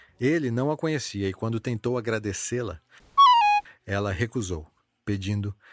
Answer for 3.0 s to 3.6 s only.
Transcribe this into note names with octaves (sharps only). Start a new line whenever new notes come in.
C#6
B5
A#5
G#5